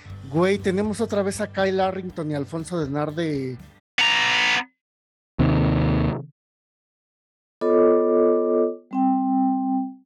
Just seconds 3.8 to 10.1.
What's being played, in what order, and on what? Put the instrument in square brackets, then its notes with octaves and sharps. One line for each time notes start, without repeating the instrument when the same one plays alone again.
[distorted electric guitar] B3 A#5
[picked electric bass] D#2 C3 D#3
[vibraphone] B3 F4 A4 C#5 D#5 D6
G3 C4 G5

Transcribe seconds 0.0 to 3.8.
Güey, tenemos otra vez a Kyle Arrington y Alfonso Denar de,